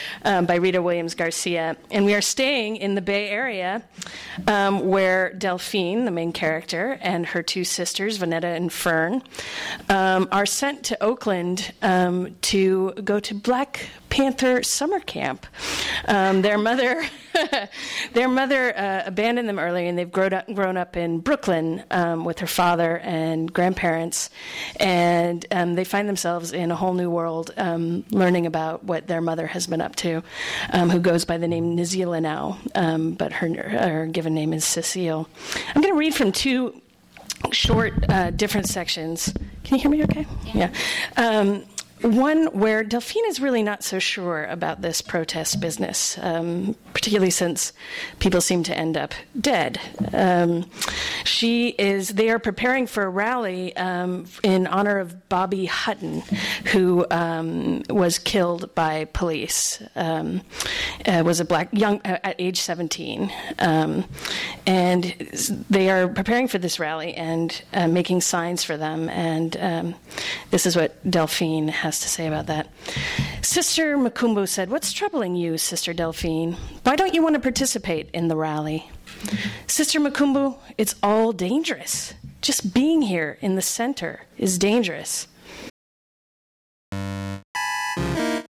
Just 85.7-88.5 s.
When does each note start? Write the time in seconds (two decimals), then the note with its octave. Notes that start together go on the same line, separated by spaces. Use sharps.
86.92 G2
87.55 G#5 A5 B5
87.97 C2 C#3 F3
88.15 A#3 D#4 E4